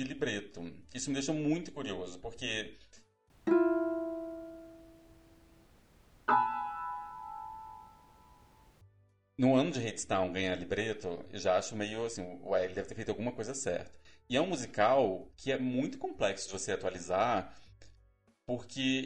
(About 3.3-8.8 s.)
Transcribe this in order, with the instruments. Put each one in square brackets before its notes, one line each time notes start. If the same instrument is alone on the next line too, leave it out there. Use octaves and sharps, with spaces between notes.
[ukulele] E4 F4
[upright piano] G#5 A5 B5 E6 F#6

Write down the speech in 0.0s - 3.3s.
libreto. Isso me deixou muito curioso, porque